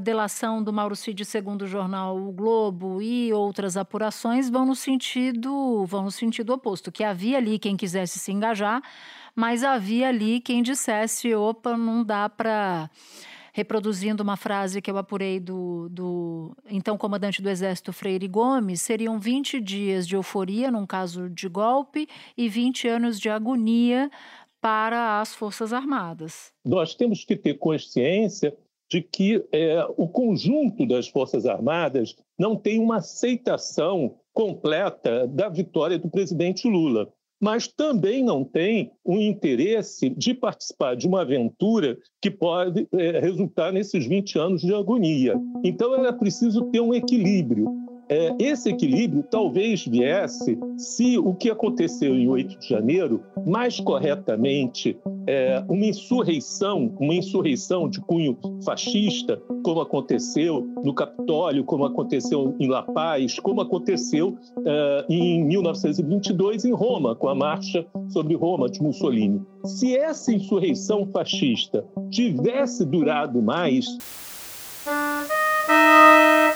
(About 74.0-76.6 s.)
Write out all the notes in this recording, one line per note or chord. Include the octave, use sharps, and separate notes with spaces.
D4
D#5
D#4 D#5 E5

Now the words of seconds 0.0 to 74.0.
delação do Mauro Cid segundo o jornal O Globo e outras apurações vão no sentido vão no sentido oposto, que havia ali quem quisesse se engajar, mas havia ali quem dissesse, opa, não dá para reproduzindo uma frase que eu apurei do, do então comandante do Exército Freire Gomes, seriam 20 dias de euforia num caso de golpe e 20 anos de agonia para as Forças Armadas. Nós temos que ter consciência de que é, o conjunto das Forças Armadas não tem uma aceitação completa da vitória do presidente Lula mas também não tem o interesse de participar de uma aventura que pode é, resultar nesses 20 anos de agonia. Então era preciso ter um equilíbrio. É, esse equilíbrio talvez viesse se o que aconteceu em 8 de janeiro, mais corretamente, é, uma insurreição, uma insurreição de cunho fascista, como aconteceu no Capitólio, como aconteceu em La Paz, como aconteceu é, em 1922 em Roma, com a marcha sobre Roma de Mussolini. Se essa insurreição fascista tivesse durado mais